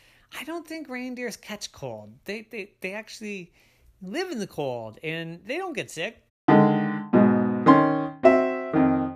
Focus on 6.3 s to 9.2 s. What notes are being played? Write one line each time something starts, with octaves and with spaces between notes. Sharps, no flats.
D3 D#3 G#3
G#2 B2 G#3
D#3 C#4 C6
C4 F#4 E5
F2 D#3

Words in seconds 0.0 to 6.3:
I don't think reindeers catch cold. They they they actually live in the cold and they don't get sick.